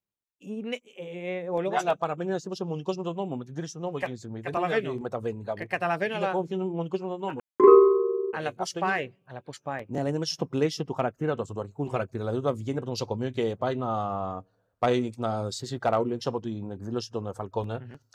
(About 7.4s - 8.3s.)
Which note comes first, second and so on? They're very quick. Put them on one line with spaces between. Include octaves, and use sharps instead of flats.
F#4 G4 A#4